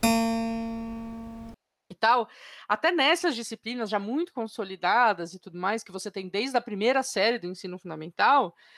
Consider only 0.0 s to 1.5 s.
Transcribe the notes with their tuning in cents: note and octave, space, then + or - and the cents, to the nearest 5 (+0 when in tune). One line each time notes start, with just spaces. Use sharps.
A#3 -40 D#6 -35